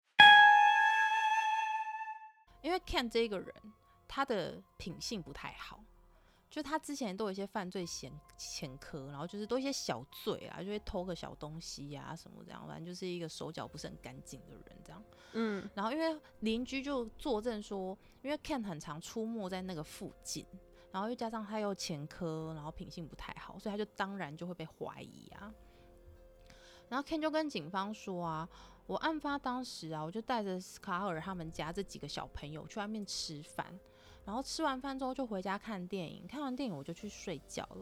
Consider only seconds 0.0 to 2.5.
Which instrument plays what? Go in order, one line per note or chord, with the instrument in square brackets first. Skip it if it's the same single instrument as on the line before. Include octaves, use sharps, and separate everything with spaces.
[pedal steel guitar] G#5 [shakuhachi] A5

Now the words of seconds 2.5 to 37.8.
因为 Ken 这个人 他的品性不太好。就他之前都有一些犯罪前前科，然后就是都一些小罪啊，就会偷个小东西呀什么这样，反正就是一个手脚不是很干净的人这样。嗯，然后因为邻居就作证说，因为 Ken 很常出没在那个附近，然后又加上他又前科，然后品性不太好，所以他就当然就会被怀疑啊。然后 Ken 就跟警方说啊，我案发当时啊，我就带着卡尔他们家这几个小朋友去外面吃饭。然后吃完饭之后就回家看电影，看完电影我就去睡觉了。